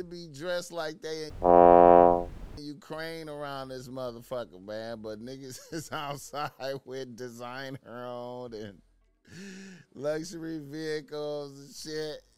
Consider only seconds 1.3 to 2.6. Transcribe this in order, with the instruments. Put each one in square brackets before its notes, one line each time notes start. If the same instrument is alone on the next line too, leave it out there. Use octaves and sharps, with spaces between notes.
[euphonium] F2